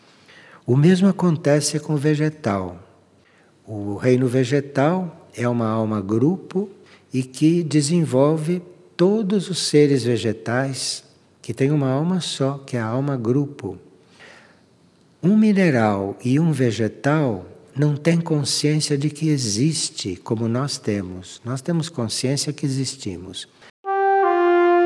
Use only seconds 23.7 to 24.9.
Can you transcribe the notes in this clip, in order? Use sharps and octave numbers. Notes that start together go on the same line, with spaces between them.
G4
F4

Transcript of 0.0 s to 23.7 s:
O mesmo acontece com o vegetal. O reino vegetal é uma alma grupo e que desenvolve todos os seres vegetais que têm uma alma só, que é a alma grupo. Um mineral e um vegetal não têm consciência de que existe como nós temos. Nós temos consciência que existimos.